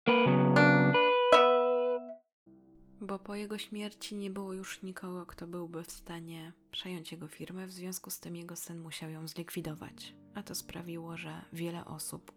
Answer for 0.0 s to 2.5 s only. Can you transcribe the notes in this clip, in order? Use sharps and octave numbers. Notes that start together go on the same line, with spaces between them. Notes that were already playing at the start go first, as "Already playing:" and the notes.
A#3 B4
C#3 F#3 B3
A#3 D4
B4
B3 E5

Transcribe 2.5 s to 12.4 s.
Bo po jego śmierci nie było już nikogo, kto byłby w stanie przejąć jego firmę, w związku z tym jego syn musiał ją zlikwidować, a to sprawiło, że wiele osób